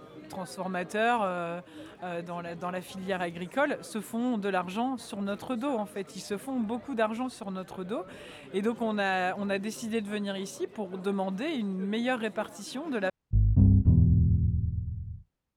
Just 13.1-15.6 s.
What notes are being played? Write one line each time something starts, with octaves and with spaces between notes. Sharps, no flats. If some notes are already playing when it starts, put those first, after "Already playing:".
G#1
G1 C2 G2 C3
D1 E2 G#2 B2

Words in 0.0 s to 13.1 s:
transformateurs euh, euh, dans, la, filière agricole se font de l'argent sur notre dos en fait. Ils se font beaucoup d'argent sur notre dos. Et donc on a, décidé de venir ici pour demander une meilleure répartition de la